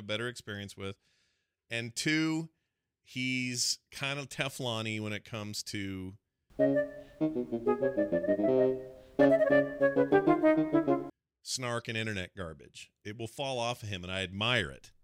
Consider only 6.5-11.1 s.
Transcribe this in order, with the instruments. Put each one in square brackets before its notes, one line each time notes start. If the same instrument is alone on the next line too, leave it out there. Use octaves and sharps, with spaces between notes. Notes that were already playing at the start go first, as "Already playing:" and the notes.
[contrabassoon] C#3 [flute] D#5
[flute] D5
[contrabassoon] D#3
B2
A#2
[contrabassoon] B2 [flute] G#4
[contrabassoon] C3 [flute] C#5
[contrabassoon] G#2 [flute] D5
[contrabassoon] F2 [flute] D5
[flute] D5
[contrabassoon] G2 [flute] D#5
[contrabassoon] G#2
[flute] E5
[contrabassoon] C3
[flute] D#5
[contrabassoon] C#3 [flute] D5
[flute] E5
D#5
C#5
[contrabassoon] C#3 [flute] D5
[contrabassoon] C#3 [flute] C#5
[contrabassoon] C#3 [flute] B4
[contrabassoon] D3 [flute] G4
[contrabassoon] D#3 [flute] F4
[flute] D#4
[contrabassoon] D#3
[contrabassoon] D3 [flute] E4
[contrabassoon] C#3 [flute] F4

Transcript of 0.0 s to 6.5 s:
better experience with, and two, he's kind of Teflony when it comes to